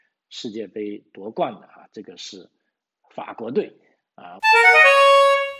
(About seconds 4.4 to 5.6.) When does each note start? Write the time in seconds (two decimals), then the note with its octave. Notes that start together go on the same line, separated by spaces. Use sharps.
4.44 A5
4.54 A#4
4.64 F#5
4.74 D#5
4.84 C#5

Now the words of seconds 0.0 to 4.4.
世界杯夺冠的啊，这个是法国队啊。